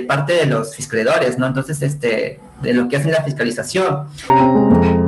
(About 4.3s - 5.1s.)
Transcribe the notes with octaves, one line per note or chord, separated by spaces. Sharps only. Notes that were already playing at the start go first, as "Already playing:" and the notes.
Already playing: C3 C#4 A#5
C4
G#3
F2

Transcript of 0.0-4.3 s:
parte de los fiscalizadores, ¿no? Entonces, este, de lo que hacen la fiscalización.